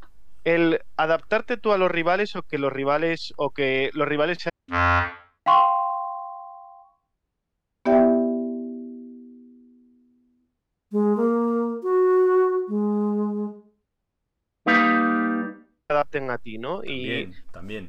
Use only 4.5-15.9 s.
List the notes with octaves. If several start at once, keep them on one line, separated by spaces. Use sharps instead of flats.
F2
F5 G5 C6 C#6
B3 E4 G4 D5 E5 G5
G#3
A#3
F#4
G#3
G3 A#3 D#4 B4 F5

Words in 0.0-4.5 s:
el adaptarte tú a los rivales o que los rivales o que los rivales se